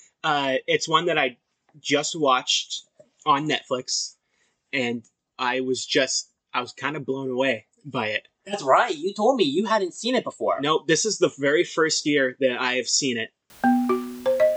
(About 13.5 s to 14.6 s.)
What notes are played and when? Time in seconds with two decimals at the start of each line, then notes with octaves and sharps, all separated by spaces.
13.64 B3
13.89 F#4
14.26 C5
14.40 D#5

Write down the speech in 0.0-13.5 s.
Uh, it's one that I just watched on Netflix, and I was just I was kind of blown away by it. That's right. You told me you hadn't seen it before. Nope, this is the very first year that I have seen it.